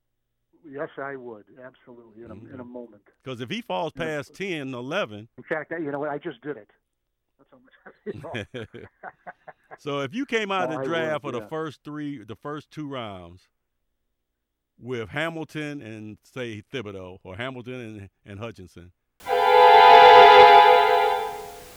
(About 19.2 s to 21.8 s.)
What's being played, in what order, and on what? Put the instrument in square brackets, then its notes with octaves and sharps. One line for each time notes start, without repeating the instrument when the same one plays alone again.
[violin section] G#4 A4 B4 F5 G5